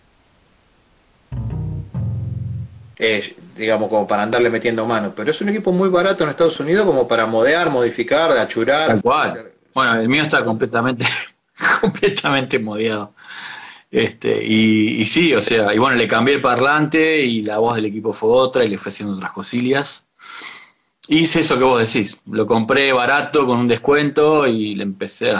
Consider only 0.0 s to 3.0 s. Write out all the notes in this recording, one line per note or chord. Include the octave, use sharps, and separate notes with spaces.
B1 A2
B1 G2 B2 D#3
F2 A2 C3 F3